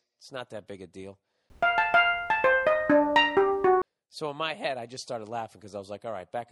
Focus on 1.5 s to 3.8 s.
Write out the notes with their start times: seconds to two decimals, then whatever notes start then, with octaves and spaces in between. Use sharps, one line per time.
1.63 F5
1.78 A5
1.94 F5
2.30 A5
2.44 C5
2.67 D#5
2.90 D4
3.16 A#5
3.37 G4
3.64 F#4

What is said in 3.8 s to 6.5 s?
So in my head, I just started laughing because I was like, all right, back